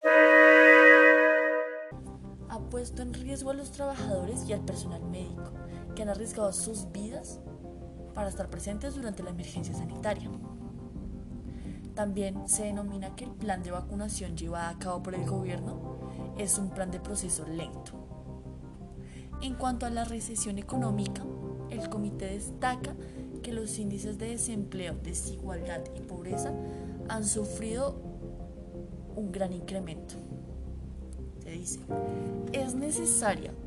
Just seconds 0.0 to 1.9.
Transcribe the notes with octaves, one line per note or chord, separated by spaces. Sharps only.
D#4 B4 C#5 D#5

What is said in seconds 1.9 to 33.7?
ha puesto en riesgo a los trabajadores y al personal médico, que han arriesgado sus vidas para estar presentes durante la emergencia sanitaria. También se denomina que el plan de vacunación llevado a cabo por el gobierno es un plan de proceso lento. En cuanto a la recesión económica, el comité destaca que los índices de desempleo, desigualdad y pobreza han sufrido un gran incremento. Se dice, es necesaria